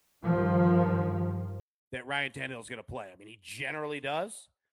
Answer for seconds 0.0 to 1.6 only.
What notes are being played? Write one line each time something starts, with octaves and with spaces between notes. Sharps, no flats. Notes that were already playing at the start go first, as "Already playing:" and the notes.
G2 D#3 F3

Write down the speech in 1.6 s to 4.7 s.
that Ryan Tannehill is going to play. I mean, he generally does,